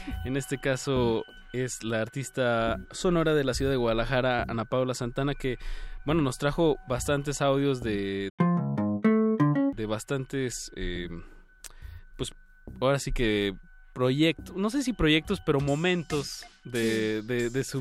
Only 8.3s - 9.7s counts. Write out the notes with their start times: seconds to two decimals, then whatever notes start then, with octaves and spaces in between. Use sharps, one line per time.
8.40 F3
8.57 C#2
8.78 G#2
9.04 A3
9.40 D3
9.55 C#4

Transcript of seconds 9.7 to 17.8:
de bastantes, eh, pues ahora sí que proyectos, no sé si proyectos, pero momentos de, de, de su